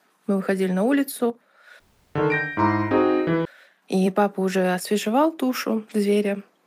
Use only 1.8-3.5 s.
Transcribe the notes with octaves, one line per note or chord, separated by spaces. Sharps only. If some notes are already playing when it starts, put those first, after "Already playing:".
D3 D#3
G6 A#6 D7
G#2 E4 A#5 C6
C4 D#4 F#4 G#4
E3